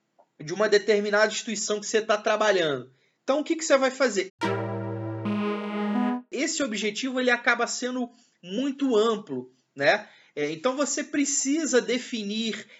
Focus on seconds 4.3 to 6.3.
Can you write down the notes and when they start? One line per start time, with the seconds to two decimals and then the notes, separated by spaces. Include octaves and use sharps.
4.41 A2 G3 E4 A#4
5.25 G#3
5.94 B3